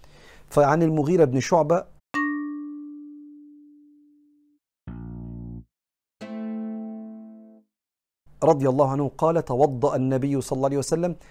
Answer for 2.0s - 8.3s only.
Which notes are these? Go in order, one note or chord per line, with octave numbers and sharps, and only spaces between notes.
D4 C#6 A#6
A#1
A3 C4 E4